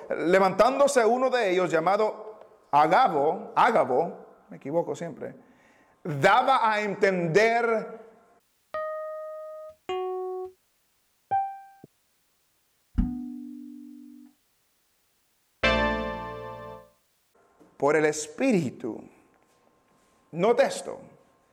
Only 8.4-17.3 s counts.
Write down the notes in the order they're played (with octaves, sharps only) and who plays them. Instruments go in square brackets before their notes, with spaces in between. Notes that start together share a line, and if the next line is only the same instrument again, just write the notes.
[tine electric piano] D#5
F#4
[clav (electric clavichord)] G5
[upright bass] B3 D4
[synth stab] A#1 A3 C5 D5 A5 A6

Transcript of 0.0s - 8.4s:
Levantándose uno de ellos llamado Agabo, Ágabo, me equivoco siempre, daba a entender